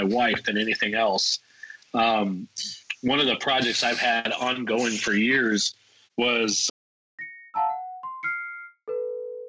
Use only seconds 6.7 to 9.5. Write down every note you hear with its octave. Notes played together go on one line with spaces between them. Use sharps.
A#6 C#7
F5 F#5 A5 A#5 E6
F#5
C6
F6 C7 C#7
A4 B4